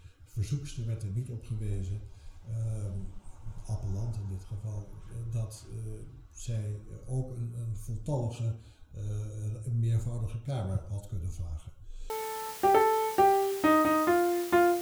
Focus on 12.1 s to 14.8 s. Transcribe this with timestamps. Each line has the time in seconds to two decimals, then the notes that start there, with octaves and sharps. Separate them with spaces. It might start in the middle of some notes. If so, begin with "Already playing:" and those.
Already playing: A4
12.63 G4
12.74 A4
13.18 G4
13.64 D#4
13.85 D#4
14.07 F4
14.52 F4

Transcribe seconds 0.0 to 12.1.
verzoekster werd er niet op gewezen, um, appellant in dit geval, dat uh, zij ook een, een voltallige, een meervoudige kamer had kunnen vragen.